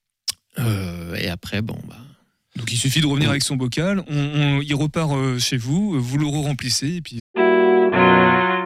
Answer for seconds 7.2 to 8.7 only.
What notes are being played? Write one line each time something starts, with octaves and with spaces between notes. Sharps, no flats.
G3 A#3 E4 F#4
F#2 B2 F#3 F4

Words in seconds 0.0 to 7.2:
Euh, et après, bon, bah, Donc il suffit de revenir Oui. avec son bocal, on, on- il repart euh, chez vous, vous le remplissez et puis...